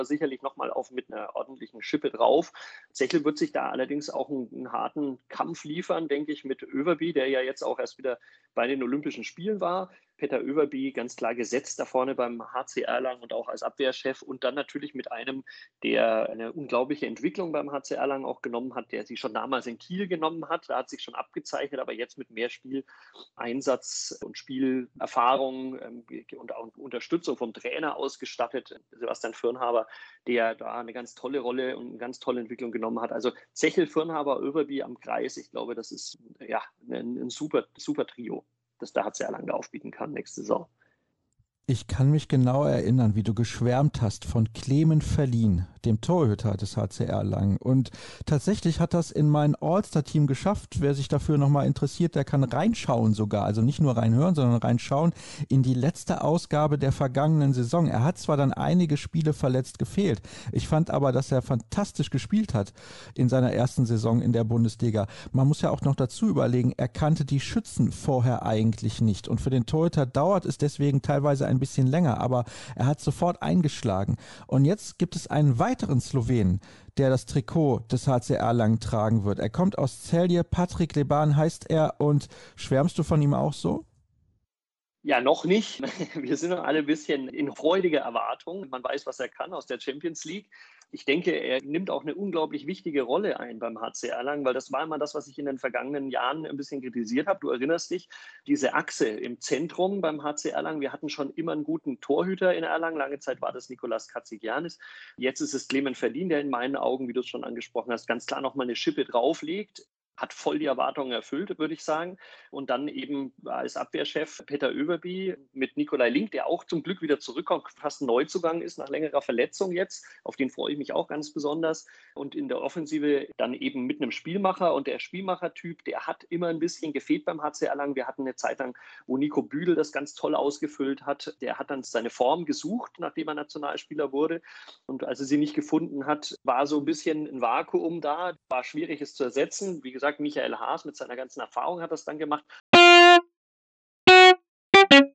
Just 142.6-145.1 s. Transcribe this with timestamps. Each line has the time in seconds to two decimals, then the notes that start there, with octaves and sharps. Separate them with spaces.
142.74 F4
144.08 F#4
144.75 G4
144.92 C#4